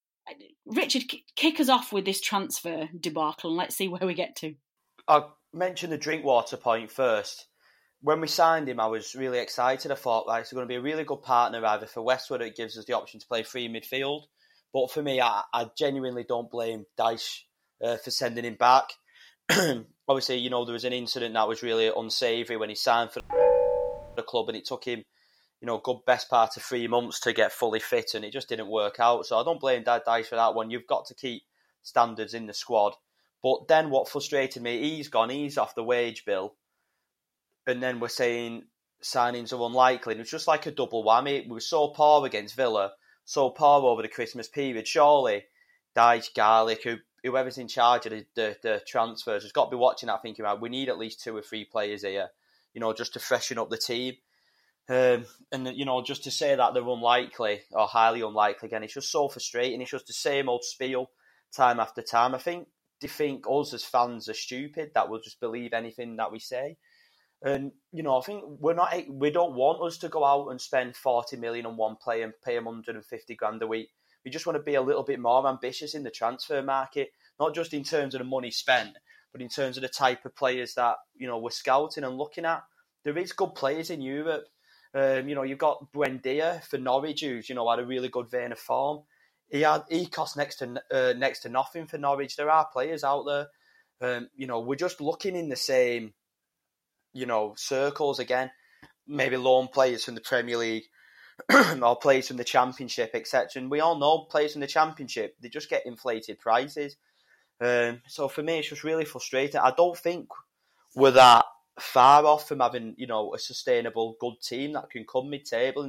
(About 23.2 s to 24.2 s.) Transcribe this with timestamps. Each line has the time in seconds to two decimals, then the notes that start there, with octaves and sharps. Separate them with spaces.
23.30 G#5
23.33 B4
23.35 C#5
23.38 D5
23.41 A5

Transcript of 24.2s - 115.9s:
the club and it took him, you know, good best part of three months to get fully fit and it just didn't work out. So I don't blame Dad Dyche for that one. You've got to keep standards in the squad. But then what frustrated me, he's gone, he's off the wage bill. And then we're saying signings are unlikely. And was just like a double whammy. We were so poor against Villa, so poor over the Christmas period. Surely Dyche, Garlick, who whoever's in charge of the, the, the, transfers has got to be watching that, thinking about we need at least two or three players here, you know, just to freshen up the team. Um, and you know, just to say that they're unlikely or highly unlikely again, it's just so frustrating. It's just the same old spiel time after time. I think they think us as fans are stupid that we'll just believe anything that we say. And you know, I think we're not. We don't want us to go out and spend forty million on one player and pay him hundred and fifty grand a week we just want to be a little bit more ambitious in the transfer market, not just in terms of the money spent, but in terms of the type of players that you know we're scouting and looking at. There is good players in Europe. Um, you know, you've got Buendia for Norwich, who's you know had a really good vein of form. He had he cost next to uh, next to nothing for Norwich. There are players out there. Um, you know, we're just looking in the same, you know, circles again. Maybe loan players from the Premier League or players from the championship, etc. And we all know players from the championship, they just get inflated prices. Um, so for me, it's just really frustrating. I don't think we're that far off from having, you know, a sustainable, good team that can come mid-table in